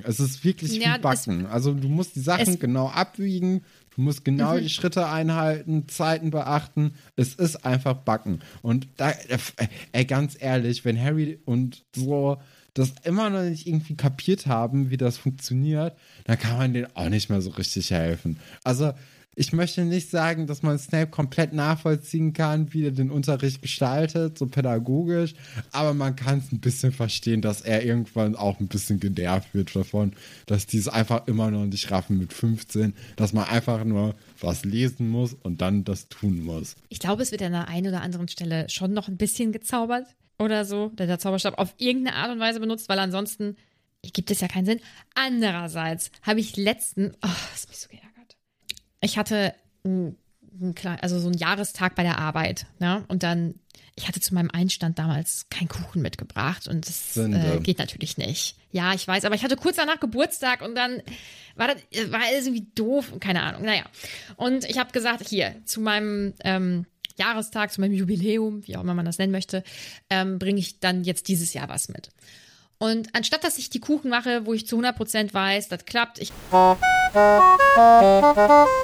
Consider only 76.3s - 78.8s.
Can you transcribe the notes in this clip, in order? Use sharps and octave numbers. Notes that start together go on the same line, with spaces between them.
F#3
F#5
G#3
F#4
C#5
A#3
G3
D4
G#3
D4
C5